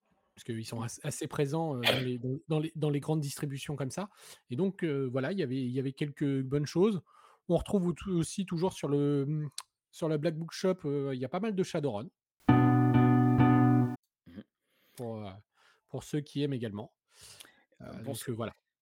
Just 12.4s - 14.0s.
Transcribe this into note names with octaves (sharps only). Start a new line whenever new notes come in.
B2 B3 D4
B2 B3 D4
B2 B3 D4